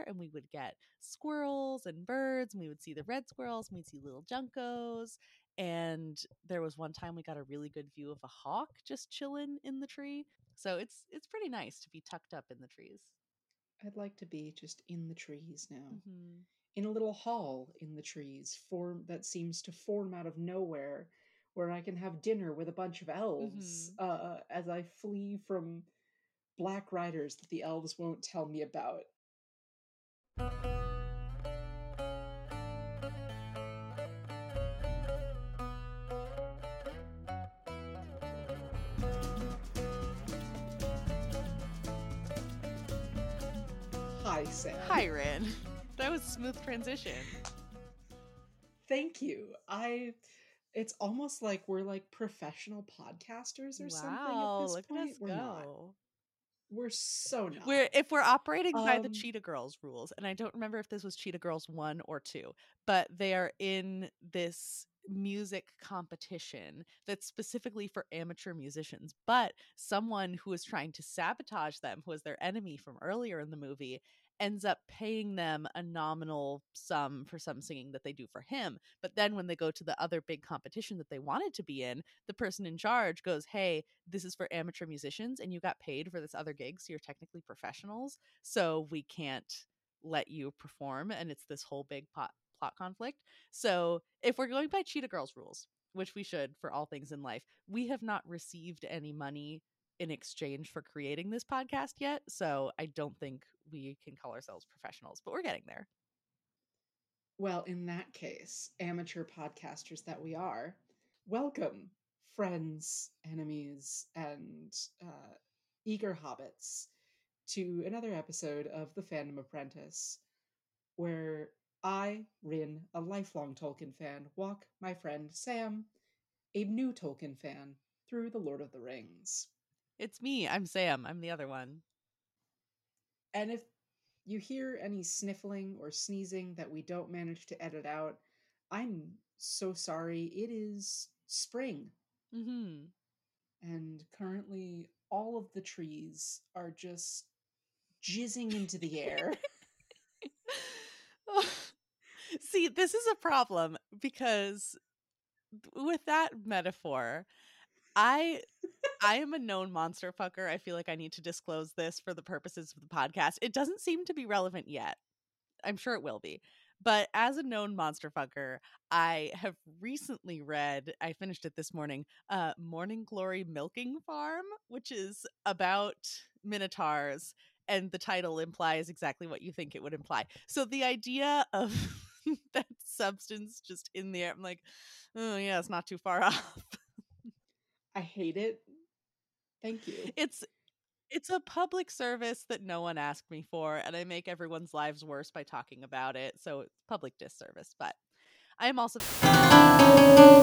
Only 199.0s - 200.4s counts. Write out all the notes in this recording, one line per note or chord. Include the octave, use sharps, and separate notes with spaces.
E2 C3 D#3 G4
F#4
F4
D4 E4
C#4 D#4
C#4
D4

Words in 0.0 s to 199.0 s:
and we would get squirrels and birds. And we would see the red squirrels and we'd see little juncos. And there was one time we got a really good view of a hawk just chilling in the tree. So it's it's pretty nice to be tucked up in the trees. I'd like to be just in the trees now. Mm-hmm. in a little hall in the trees form that seems to form out of nowhere where i can have dinner with a bunch of elves uh, as i flee from black riders that the elves won't tell me about hi Ryn. That was a smooth transition. thank you i it's almost like we're like professional podcasters or something wow, at this point we're not we're so not We're if we're operating by the Um, Cheetah Girls rules, and I don't remember if this was Cheetah Girls one or two, but they are in this music competition that's specifically for amateur musicians. But someone who is trying to sabotage them, who was their enemy from earlier in the movie, ends up paying them a nominal sum for some singing that they do for him. But then when they go to the other big competition that they wanted to be in, the person in charge goes, Hey, this is for amateur musicians and you got paid for this other gig. So you're technically professionals. So we can't let you perform. And it's this whole big pot, plot conflict. So if we're going by Cheetah Girls rules, which we should for all things in life, we have not received any money in exchange for creating this podcast yet. So I don't think we can call ourselves professionals, but we're getting there. Well, in that case, amateur podcasters that we are, welcome, friends, enemies, and uh, eager hobbits, to another episode of The Fandom Apprentice, where I, Ryn, a lifelong Tolkien fan, walk my friend Sam, a new Tolkien fan, through The Lord of the Rings. It's me. I'm Sam. I'm the other one. And if you hear any sniffling or sneezing that we don't manage to edit out, I'm so sorry. It is spring, Mm-hmm. and currently all of the trees are just jizzing into the air. See, this is a problem because with that metaphor, I I am a known monster fucker. I feel like I need to disclose this for the purposes of the podcast. It doesn't seem to be relevant yet. I'm sure it will be. But as a known monster fucker, I have recently read, I finished it this morning, uh Morning Glory Milking Farm, which is about minotaurs and the title implies exactly what you think it would imply. So the idea of that substance just in the air, I'm like, oh yeah, it's not too far off. I hate it. Thank you. It's it's a public service that no one asked me for, and I make everyone's lives worse by talking about it. So it's public disservice. But I am also